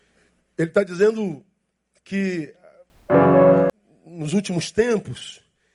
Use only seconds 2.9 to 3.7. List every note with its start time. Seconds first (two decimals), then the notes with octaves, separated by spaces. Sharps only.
3.09 F#2 C#3 E3 D5
3.33 C#5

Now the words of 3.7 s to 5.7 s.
nos últimos tempos,